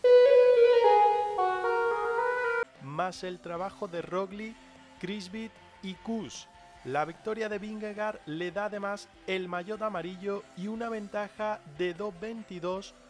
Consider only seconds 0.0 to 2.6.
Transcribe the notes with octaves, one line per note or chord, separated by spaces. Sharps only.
B4
C#5
B4
A#4
B4
A#4
G#4
F#4
A#4
G#4
A#4
B4
B4
A#4